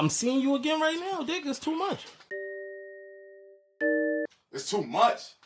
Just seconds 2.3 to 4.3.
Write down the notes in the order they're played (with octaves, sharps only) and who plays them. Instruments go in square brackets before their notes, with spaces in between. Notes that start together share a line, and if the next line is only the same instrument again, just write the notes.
[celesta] G4 D5 A#6
D#4 A#4 D5 A6